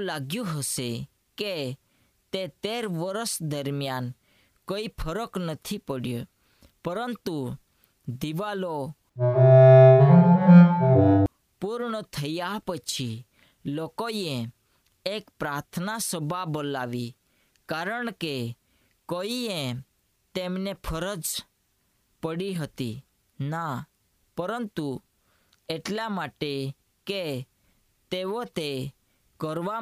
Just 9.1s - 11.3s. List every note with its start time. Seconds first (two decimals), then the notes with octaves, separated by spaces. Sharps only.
9.18 B2
9.35 C3
9.99 C#3
10.10 F3
10.22 F3
10.35 F#3
10.47 F3
10.79 C3
10.95 G2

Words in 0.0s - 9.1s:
લાગ્યું હશે કે તે તેર વર્ષ દરમિયાન કંઈ ફરક નથી પડ્યો, પરંતુ દિવાલો